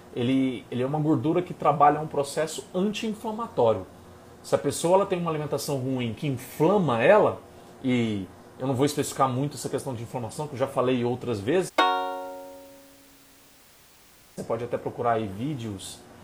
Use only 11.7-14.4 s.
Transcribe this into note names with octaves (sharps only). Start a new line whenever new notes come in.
C#4 F#4 A#4